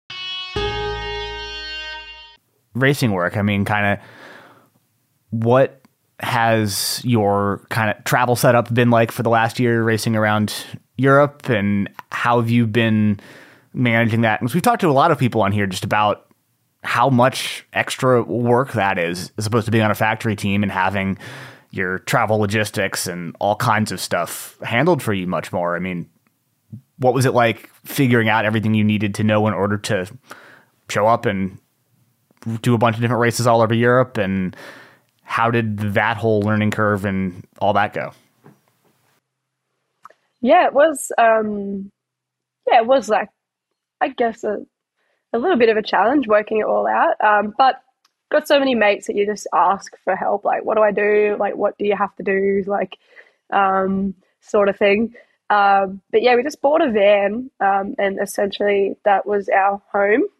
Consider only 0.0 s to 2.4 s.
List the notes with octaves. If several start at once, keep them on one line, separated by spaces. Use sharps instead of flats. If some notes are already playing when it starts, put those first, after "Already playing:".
F#4
A1 D#4 G#4